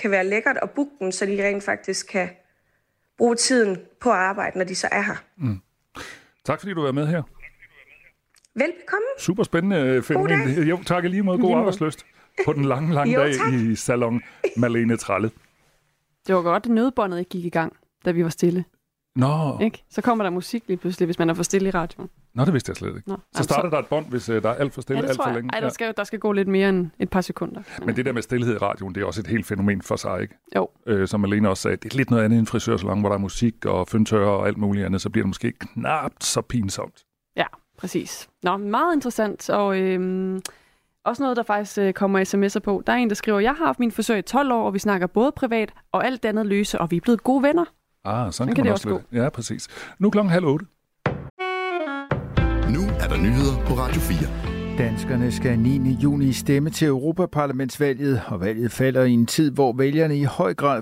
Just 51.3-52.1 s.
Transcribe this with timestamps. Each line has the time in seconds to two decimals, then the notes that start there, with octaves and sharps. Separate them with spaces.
51.40 F#4
51.71 F4
51.79 D#4
51.87 C#4